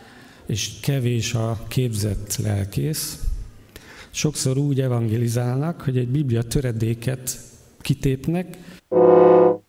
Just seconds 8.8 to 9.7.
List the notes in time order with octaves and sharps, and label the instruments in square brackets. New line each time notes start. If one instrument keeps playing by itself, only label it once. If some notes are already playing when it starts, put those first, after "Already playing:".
[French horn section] G#2 F3 F#4 B4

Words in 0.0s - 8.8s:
és kevés a képzett lelkész, sokszor úgy evangelizálnak, hogy egy Biblia töredéket kitépnek,